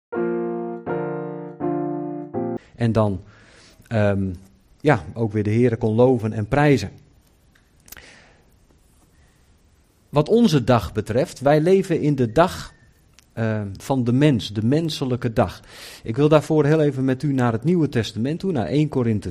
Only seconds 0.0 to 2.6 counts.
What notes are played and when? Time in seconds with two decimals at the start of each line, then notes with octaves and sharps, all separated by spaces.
0.12 F3 A#3 F4 A#4
0.86 D3 F3 D4 F4 A#4
1.60 D3 F3 D4 F4
2.34 A#2 F3 C4 G4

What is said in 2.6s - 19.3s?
En dan um, ja, ook weer de Heer kon loven en prijzen. wat onze dag betreft, wij leven in de dag uh, van de mens, de menselijke dag. Ik wil daarvoor heel even met u naar het Nieuwe Testament toe, naar 1 Korinthe